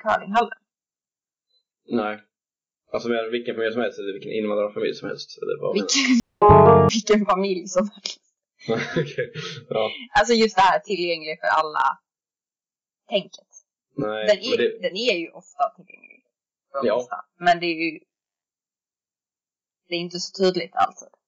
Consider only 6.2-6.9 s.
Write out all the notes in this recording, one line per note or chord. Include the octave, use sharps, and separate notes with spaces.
G#3
G2 D3 F#3 A3
A#3